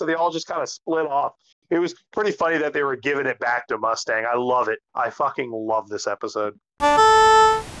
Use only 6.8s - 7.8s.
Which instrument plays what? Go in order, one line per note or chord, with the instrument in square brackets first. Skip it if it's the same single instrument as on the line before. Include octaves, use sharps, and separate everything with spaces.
[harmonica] D4
A4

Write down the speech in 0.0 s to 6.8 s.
So they all just kind of split off. It was pretty funny that they were giving it back to Mustang. I love it. I fucking love this episode.